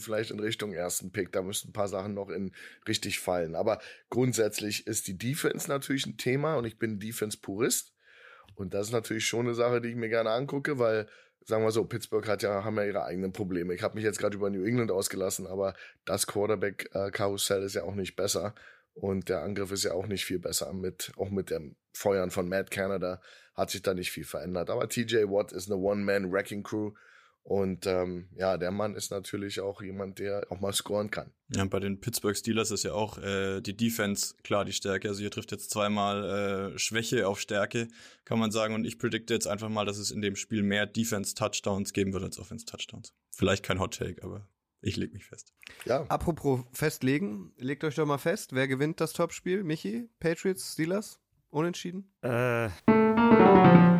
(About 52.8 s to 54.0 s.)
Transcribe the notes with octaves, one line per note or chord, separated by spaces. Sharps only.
A3
A#3
A3
F#3
G3
F#3
F3
F3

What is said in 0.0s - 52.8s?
vielleicht in Richtung ersten Pick. Da müssten ein paar Sachen noch in richtig fallen. Aber grundsätzlich ist die Defense natürlich ein Thema und ich bin Defense-Purist. Und das ist natürlich schon eine Sache, die ich mir gerne angucke, weil, sagen wir so, Pittsburgh hat ja, haben ja ihre eigenen Probleme. Ich habe mich jetzt gerade über New England ausgelassen, aber das Quarterback-Karussell ist ja auch nicht besser. Und der Angriff ist ja auch nicht viel besser. Mit, auch mit dem Feuern von Matt Canada hat sich da nicht viel verändert. Aber TJ Watt ist eine One-Man-Wrecking-Crew. Und ähm, ja, der Mann ist natürlich auch jemand, der auch mal scoren kann. Ja, bei den Pittsburgh Steelers ist ja auch äh, die Defense klar die Stärke. Also hier trifft jetzt zweimal äh, Schwäche auf Stärke, kann man sagen. Und ich predikte jetzt einfach mal, dass es in dem Spiel mehr Defense-Touchdowns geben wird als Offense-Touchdowns. Vielleicht kein Hot Take, aber ich leg mich fest. Ja. Apropos festlegen, legt euch doch mal fest, wer gewinnt das Topspiel? Michi, Patriots, Steelers? Unentschieden? Äh,